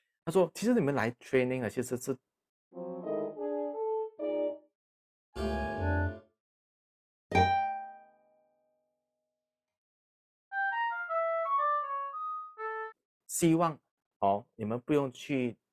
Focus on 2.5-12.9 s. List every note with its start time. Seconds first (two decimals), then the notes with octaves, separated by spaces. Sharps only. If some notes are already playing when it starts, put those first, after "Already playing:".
2.72 F3 F#3 C4
3.03 D2 D#3 G#3 E4 A4 D#5
3.37 D4 G#4
3.73 A4
4.19 A#2 D#4 G#4 D5 D#5
5.36 G1 C#2 A2 F4 G4 A#4 G#5
5.78 F2 D4
7.31 D#5 G5
10.52 G5
10.72 A#5
10.91 F5
11.09 E5
11.45 C#6
11.58 D5
11.83 C#5
12.13 D#6
12.58 A4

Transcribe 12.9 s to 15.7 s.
希望哦，你们不用去